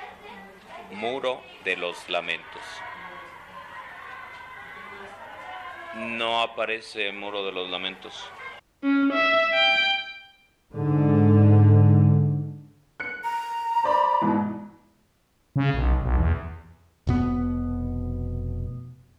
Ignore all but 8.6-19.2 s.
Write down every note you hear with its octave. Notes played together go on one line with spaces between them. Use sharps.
C#4
E5
G5
G#2 D3
F#6 C#7
A#5
C5 D5 B5
G#2 B2 E3
C#3
B1
B1
E2
F1 B2 B3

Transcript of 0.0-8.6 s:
muro de los lamentos. No aparece muro de los lamentos.